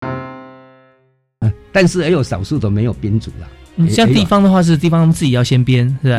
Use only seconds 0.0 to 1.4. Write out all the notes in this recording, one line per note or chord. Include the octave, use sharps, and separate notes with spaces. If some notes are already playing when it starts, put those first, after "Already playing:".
C3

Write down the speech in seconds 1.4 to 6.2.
嗯，但是也有少数的没有编组了，嗯像地方的话是地方自己要先编，是吧？